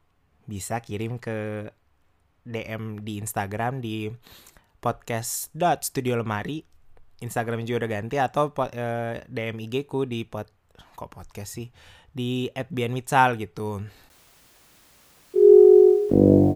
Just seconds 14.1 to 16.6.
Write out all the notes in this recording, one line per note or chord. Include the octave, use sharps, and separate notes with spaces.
F#4 G#4
G1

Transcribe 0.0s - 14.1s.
bisa kirim ke DM di Instagram di podcast dot studio lemari Instagram juga udah ganti atau uh, DM IG ku di pod kok podcast sih? Di @bianmitsal gitu